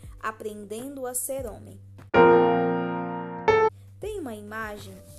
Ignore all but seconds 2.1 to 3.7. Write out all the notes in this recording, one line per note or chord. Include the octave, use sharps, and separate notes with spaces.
A#2 F3 C4 A#4
A4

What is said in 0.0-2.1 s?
aprendendo a ser homem.